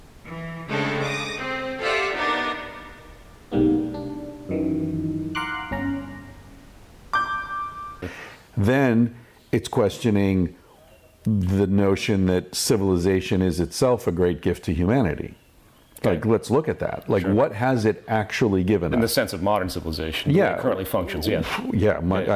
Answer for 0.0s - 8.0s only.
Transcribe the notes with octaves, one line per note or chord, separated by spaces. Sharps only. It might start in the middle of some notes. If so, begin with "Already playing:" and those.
E3
C#3 G#3 A3 C4 D4 A4
D6 D#6 A#6
C4
F4 G4 A4 D5 E5 F#5
B3 D4 D#4 A#4
B1 G#2 G3 A#3 B3
D4
F#2 D#3 E3
F5 F#5 A#5 C6 D6 F#6
G1 C#4 A#5
D6 G6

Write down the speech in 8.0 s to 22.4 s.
right? Then it's questioning the notion that civilization is itself a great gift to humanity. Like, let's look at that. Like, Sure. what has it actually given us? in the sense of modern civilization, Yeah. it currently functions. Yeah, Yeah, my, Yeah.